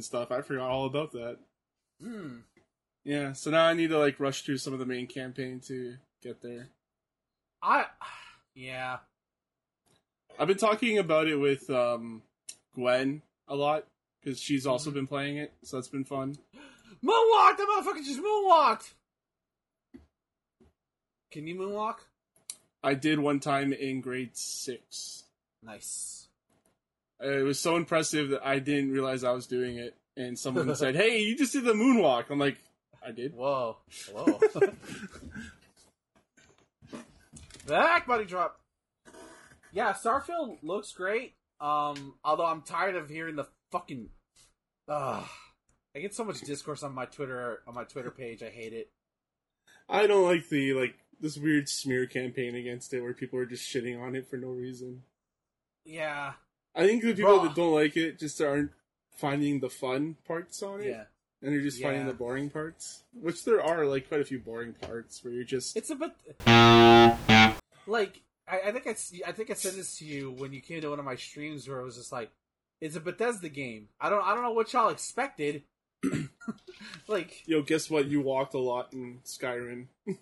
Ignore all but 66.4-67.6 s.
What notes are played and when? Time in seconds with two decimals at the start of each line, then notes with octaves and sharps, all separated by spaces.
66.47 A#2
67.29 A2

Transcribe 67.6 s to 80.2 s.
like I, I think I, I think I said this to you when you came to one of my streams where I was just like it's a Bethesda game. I don't I don't know what y'all expected. like yo, guess what? You walked a lot in Skyrim, and